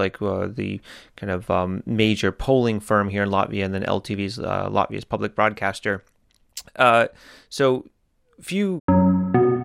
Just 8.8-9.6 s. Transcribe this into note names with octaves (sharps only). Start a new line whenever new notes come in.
F#2
B2